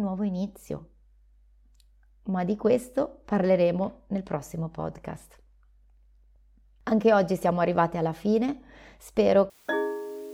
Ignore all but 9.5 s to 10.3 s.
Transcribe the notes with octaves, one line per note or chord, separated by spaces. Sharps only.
C#4 E4 G#4 D#5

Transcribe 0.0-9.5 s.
nuovo inizio. Ma di questo parleremo nel prossimo podcast. Anche oggi siamo arrivati alla fine, spero